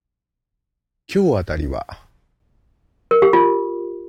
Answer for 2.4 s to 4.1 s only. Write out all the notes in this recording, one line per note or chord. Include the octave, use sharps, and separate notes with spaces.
A#4
G4
F4